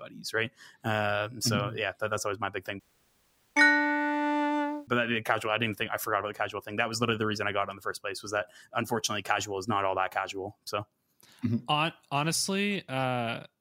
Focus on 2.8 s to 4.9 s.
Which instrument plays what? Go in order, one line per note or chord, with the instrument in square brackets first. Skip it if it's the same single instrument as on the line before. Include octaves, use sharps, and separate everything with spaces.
[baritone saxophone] D4 [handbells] F#6 A#6 C#7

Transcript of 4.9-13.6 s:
But that, casual, I didn't think I forgot about the casual thing. That was literally the reason I got it in the first place. Was that unfortunately casual is not all that casual. So mm-hmm. on honestly, uh,